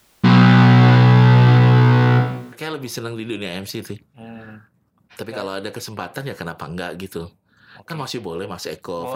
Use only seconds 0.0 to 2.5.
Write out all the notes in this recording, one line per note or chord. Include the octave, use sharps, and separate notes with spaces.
B2 F#3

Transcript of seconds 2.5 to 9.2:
Kayak lebih senang di dunia MC sih. Hmm. Tapi kalau ada kesempatan ya kenapa enggak gitu. Kan masih boleh Mas Eko, Oh.